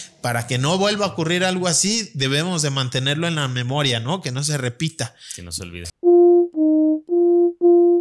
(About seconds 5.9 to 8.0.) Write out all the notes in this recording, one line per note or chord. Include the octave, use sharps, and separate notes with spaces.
F4
D#4
F4
F4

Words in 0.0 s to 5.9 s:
para que no vuelva a ocurrir algo así, debemos de mantenerlo en la memoria, ¿no? Que no se repita. Que no se olvide.